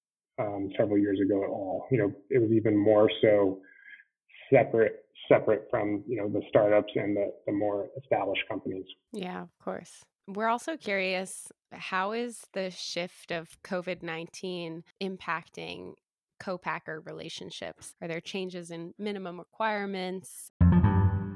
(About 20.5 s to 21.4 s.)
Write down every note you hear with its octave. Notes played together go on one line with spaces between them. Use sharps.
F2
F3
G2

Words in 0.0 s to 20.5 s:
um, several years ago at all. You know, it was even more so separate separate from you know the startups and the, the more established companies. Yeah, of course. We're also curious how is the shift of COVID 19 impacting co-packer relationships? Are there changes in minimum requirements?